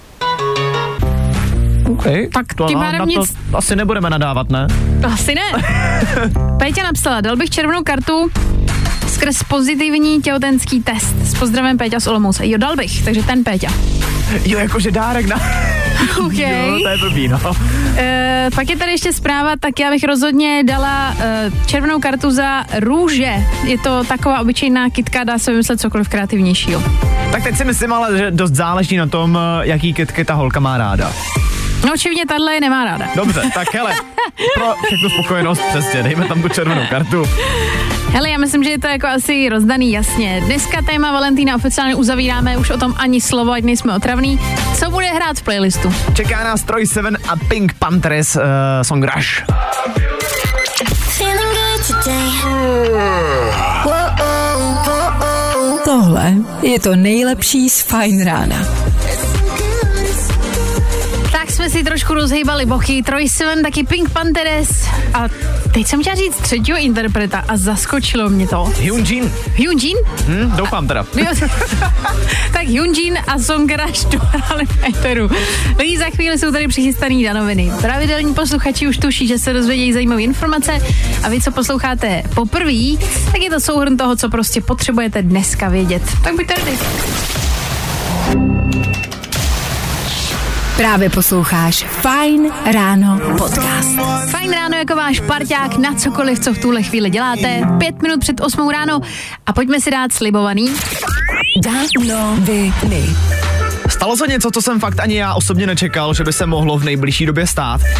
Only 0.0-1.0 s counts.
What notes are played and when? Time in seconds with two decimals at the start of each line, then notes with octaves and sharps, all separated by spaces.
0.21 E3 B4
0.38 C#3 C#5
0.56 C#3 C#5
0.74 G#3 A#4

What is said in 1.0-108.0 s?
Okay. Tak to tím pádem na to nic- asi nebudeme nadávat, ne? Asi ne. Péťa napsala, dal bych červenou kartu skrz pozitivní těhotenský test. S pozdravem Péťa z Olomouce. Jo, dal bych, takže ten Péťa. Jo, jakože dárek na... OK. Jo, to je blbý, no. E, pak je tady ještě zpráva, tak já bych rozhodně dala e, červenou kartu za růže. Je to taková obyčejná kitka, dá se vymyslet cokoliv kreativnějšího. Tak teď si myslím ale, že dost záleží na tom, eh, jaký kytky ta holka má ráda. No očividně tahle je nemá ráda. Dobře, tak hele, pro všechnu spokojenost přesně, dejme tam tu červenou kartu. Hele, já myslím, že je to jako asi rozdaný jasně. Dneska téma Valentína oficiálně uzavíráme, už o tom ani slovo, ať nejsme otravný. Co bude hrát v playlistu? Čeká nás Troy Seven a Pink Panthers uh, song Rush. Tohle je to nejlepší z Fine Rána. Jsme si trošku rozhýbali bochy. Troy Seven, taky Pink Panthers. A teď jsem chtěla říct třetího interpreta a zaskočilo mě to. Hyunjin, Hyunjin? hm, doufám teda. Tak Hyunjin a Song Rush dohráli v. Lidi za chvíli jsou tady přichystaný danoviny. Pravidelní posluchači už tuší, že se dozvědějí zajímavé informace a vy, co posloucháte poprvé, tak je to souhrn toho, co prostě potřebujete dneska vědět. Tak buďte ready. Právě posloucháš Fine Ráno podcast. Fajn ráno jako váš parťák na cokoliv, co v tuhle chvíli děláte. Pět minut před osmou ráno a pojďme si dát slibovaný. Danoviny. Stalo se něco, co jsem fakt ani já osobně nečekal, že by se mohlo v nejbližší době stát.